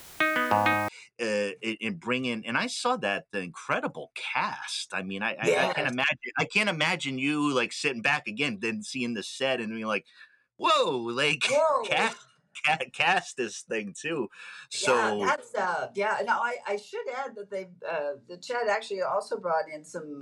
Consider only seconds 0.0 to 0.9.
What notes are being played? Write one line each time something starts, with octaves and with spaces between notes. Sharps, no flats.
D#4
B3
G#2
D#4